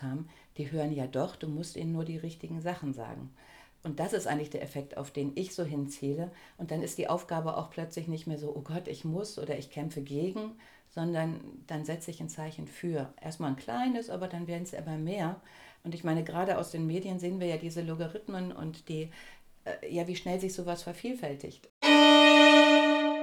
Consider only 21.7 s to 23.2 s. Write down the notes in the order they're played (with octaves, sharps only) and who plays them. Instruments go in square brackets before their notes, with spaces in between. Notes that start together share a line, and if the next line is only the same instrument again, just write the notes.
[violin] D4 D#5